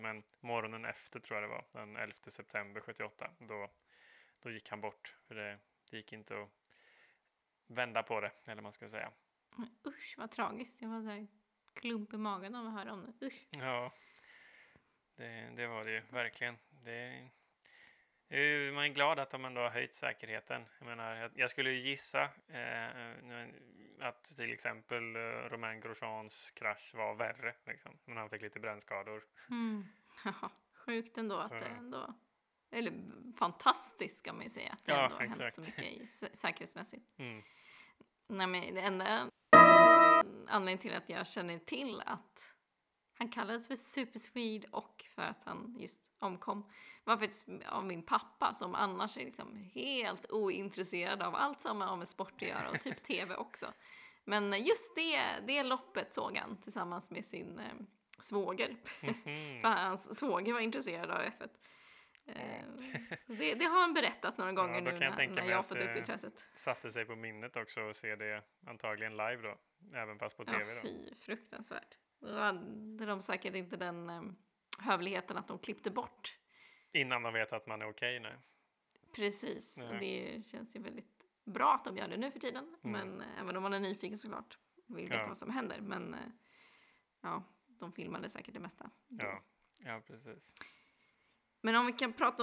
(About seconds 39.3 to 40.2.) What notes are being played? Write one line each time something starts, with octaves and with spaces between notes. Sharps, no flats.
E4 D#5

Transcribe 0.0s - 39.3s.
Men morgonen efter tror jag det var, den 11 september 78, då, då gick han bort. För det, det gick inte att vända på det, eller man ska säga. Men usch, vad tragiskt. Jag var så här klump i magen av att höra om det. Usch. Ja, det, det var det ju verkligen. Det, man är glad att de ändå har höjt säkerheten. Jag, menar, jag skulle gissa eh, att till exempel eh, Romain Grosjeans krasch var värre. Liksom, men han fick lite brännskador. Mm. Ja, sjukt ändå så. att det ändå... Eller fantastiskt ska man ju säga. Att det ja, ändå har hänt så mycket säkerhetsmässigt. Mm. Nej, men det enda